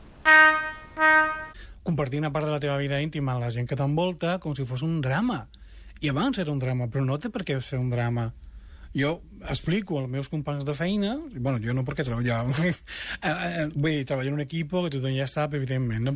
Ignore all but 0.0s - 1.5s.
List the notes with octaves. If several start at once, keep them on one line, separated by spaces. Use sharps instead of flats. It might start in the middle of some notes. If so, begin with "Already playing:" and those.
D#4
D#4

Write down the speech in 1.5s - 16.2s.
compartir una part de la teva vida íntima amb la gent que t'envolta com si fos un drama. I abans era un drama, però no té per què ser un drama. Jo explico als meus companys de feina, bueno, jo no perquè treballava, eh, eh, vull dir, treballo en un equip que tothom ja sap, evidentment, no?